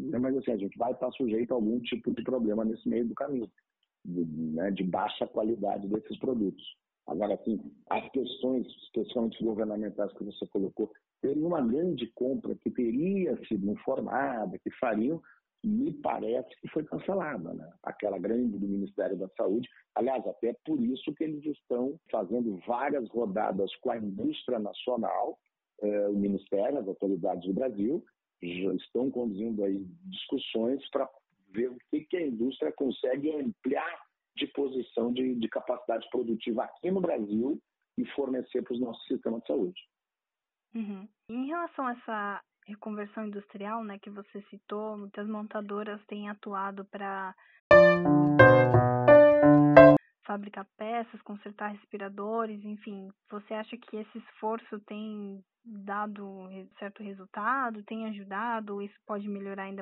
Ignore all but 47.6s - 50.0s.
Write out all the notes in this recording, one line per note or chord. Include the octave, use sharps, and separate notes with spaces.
F3 D5
D3
B2 C5
B2
D4 D5
D3
D3 C5 E5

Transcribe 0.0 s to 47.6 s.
mas assim, a gente vai estar tá sujeito a algum tipo de problema nesse meio do caminho, de, né, de baixa qualidade desses produtos. Agora, assim, as questões, especialmente governamentais que você colocou, teria uma grande compra que teria sido informada, que fariam, me parece que foi cancelada, né? Aquela grande do Ministério da Saúde. Aliás, até por isso que eles estão fazendo várias rodadas com a indústria nacional, eh, o Ministério, as autoridades do Brasil, já estão conduzindo aí discussões para ver o que, que a indústria consegue ampliar de posição de, de capacidade produtiva aqui no Brasil e fornecer para os nossos sistemas de saúde. Uhum. Em relação a essa reconversão industrial, né, que você citou, muitas montadoras têm atuado para